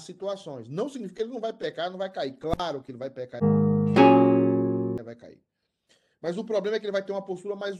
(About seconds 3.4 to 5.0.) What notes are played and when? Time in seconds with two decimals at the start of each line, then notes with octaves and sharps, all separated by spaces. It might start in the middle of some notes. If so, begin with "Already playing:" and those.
Already playing: G#2 D#3 A#3
3.96 A#2 F#3 C#4 G#4